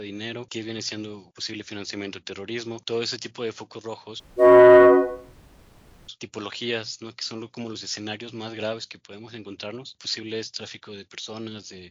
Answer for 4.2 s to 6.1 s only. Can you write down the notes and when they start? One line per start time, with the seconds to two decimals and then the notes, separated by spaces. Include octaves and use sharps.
4.37 C#4 F#4 B4 D#5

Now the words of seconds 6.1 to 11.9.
tipologías, ¿no? que son como los escenarios más graves que podemos encontrarnos, posibles tráfico de personas, de